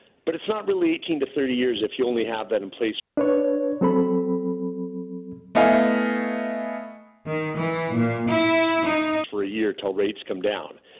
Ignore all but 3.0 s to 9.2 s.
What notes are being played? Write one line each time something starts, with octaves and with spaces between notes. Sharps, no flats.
D4 B4 C#5
F#3 C4 A4 B5
A3 B3 E4 D#5 F5 G#5
D#3
E3
A#2
E4
D#4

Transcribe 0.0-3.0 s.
but it's not really 18 to 30 years if you only have that in place